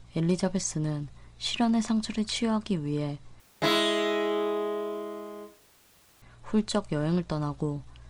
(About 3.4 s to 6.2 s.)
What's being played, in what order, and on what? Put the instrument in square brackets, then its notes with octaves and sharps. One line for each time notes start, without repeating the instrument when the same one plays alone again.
[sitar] G#3 E4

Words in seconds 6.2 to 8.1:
훌쩍 여행을 떠나고